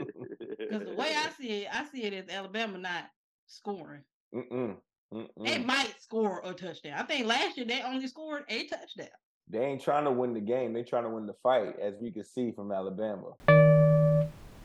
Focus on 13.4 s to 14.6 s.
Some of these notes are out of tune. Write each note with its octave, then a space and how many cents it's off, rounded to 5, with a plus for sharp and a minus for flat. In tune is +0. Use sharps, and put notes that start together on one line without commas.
D#3 +0 D5 -20